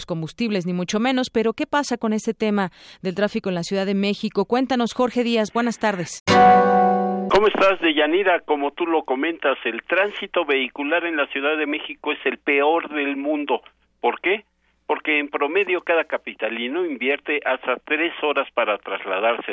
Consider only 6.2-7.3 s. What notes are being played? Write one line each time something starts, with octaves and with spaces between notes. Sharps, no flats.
F#3 G3 B3 F#4 G4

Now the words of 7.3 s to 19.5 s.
¿Cómo estás, Deyanira? Como tú lo comentas, el tránsito vehicular en la Ciudad de México es el peor del mundo. ¿Por qué? Porque en promedio cada capitalino invierte hasta tres horas para trasladarse